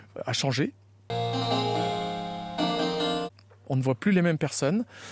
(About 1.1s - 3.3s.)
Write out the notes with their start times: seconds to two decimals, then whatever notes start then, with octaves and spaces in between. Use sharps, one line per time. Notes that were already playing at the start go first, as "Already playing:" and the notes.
Already playing: A#2 F3 A#3
1.33 C4
1.42 A#3
1.51 G#3 C4
1.74 G#2 F3
2.58 F2 D#3 A#3 D4
2.79 C4 D#4
3.00 D4 F4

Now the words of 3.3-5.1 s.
On ne voit plus les mêmes personnes.